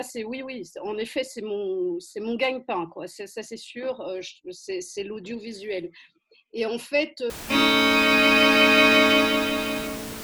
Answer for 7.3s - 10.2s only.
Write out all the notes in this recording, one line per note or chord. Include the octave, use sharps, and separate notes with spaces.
A3 C#4 D#4